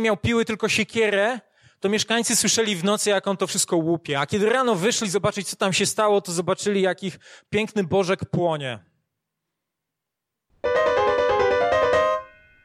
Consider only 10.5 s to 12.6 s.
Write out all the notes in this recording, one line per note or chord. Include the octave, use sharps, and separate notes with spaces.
B4 D5
C5 D#5
B4 D5
G#4 C5
B4 D5
B4 D5
G#4 C5
G4 B4
B4 D5
D5 F5
C5 D#5
B4 D5
C5 D#5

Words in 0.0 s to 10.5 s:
miał piły, tylko siekierę, to mieszkańcy słyszeli w nocy, jak on to wszystko łupie. A kiedy rano wyszli zobaczyć, co tam się stało, to zobaczyli, jak ich piękny bożek płonie.